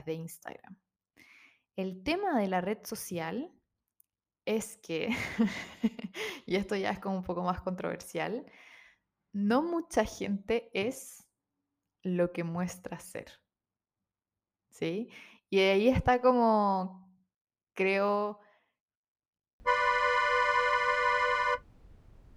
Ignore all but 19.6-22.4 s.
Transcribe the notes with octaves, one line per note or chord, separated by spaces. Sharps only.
B4 D5 B5 C6